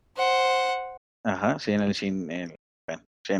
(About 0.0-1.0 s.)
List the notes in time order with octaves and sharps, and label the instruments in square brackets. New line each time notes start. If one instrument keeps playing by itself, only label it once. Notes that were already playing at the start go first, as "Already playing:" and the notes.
[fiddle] C5 F#5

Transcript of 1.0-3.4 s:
Ajá, sí, en el, sin, en